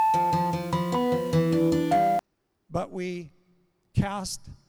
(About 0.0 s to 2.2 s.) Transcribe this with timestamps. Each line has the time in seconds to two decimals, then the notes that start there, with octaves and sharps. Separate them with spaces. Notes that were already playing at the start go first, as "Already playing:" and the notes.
Already playing: A5
0.14 F3
0.33 F3
0.53 F3
0.73 F3 B5
0.92 B3 B5
1.12 F3
1.33 E3
1.52 D4
1.72 D4
1.91 G3 F5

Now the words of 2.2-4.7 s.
but we cast